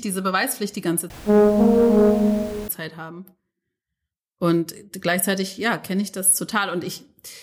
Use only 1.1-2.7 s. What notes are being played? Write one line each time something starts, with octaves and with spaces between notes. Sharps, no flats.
G#3
A#3
G#3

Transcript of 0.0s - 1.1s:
diese Beweispflicht die ganze